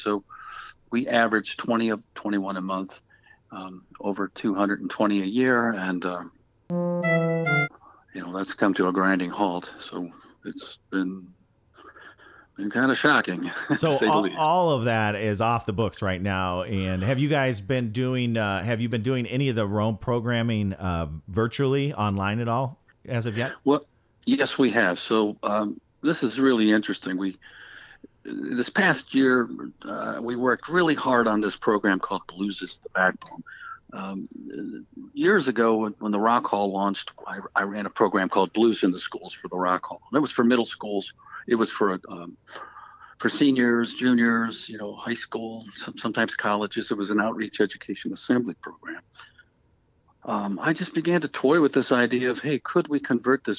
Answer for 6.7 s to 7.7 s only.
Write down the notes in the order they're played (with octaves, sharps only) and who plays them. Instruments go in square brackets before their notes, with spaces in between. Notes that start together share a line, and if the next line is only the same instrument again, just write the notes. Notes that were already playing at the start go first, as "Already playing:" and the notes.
Already playing: [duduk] F3
[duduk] E3 [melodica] E5
[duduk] D3 [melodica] F5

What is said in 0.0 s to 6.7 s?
So we average 20 of 21 a month, um, over 220 a year, and uh,